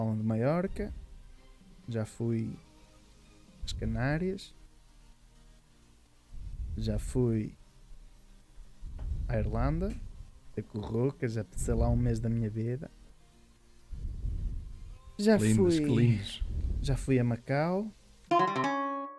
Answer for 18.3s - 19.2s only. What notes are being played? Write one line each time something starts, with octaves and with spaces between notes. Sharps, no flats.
F4
F#3
G3
C3
C#4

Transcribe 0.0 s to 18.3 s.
Palma de Maiorca. Já fui às Canárias. Já fui à Irlanda. A Corroca, já passei lá um mês da minha vida. Já lindos, fui, já fui a Macau.